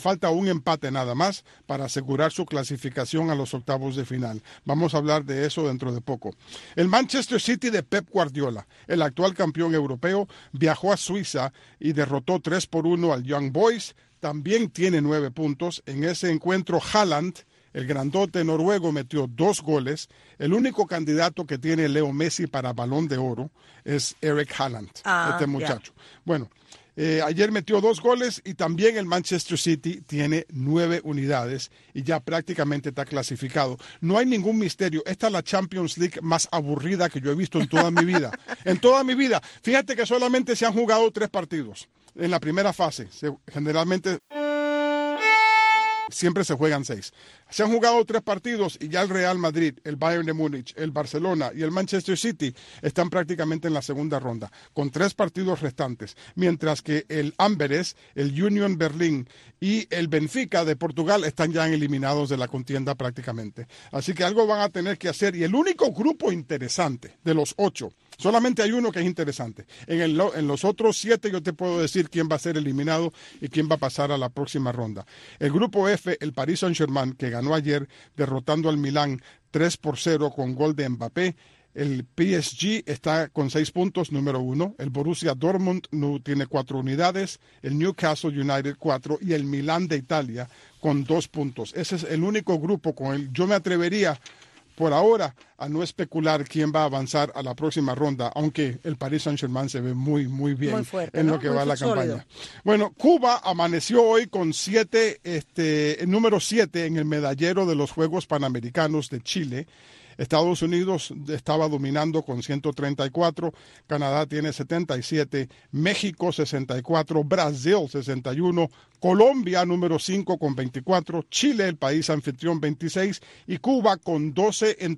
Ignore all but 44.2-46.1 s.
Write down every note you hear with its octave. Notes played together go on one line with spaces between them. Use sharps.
D4
A4